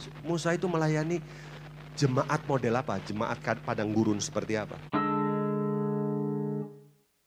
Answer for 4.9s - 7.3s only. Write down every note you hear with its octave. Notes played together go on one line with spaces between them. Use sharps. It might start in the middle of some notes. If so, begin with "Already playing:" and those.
D3 G#3 D4 D#5 E6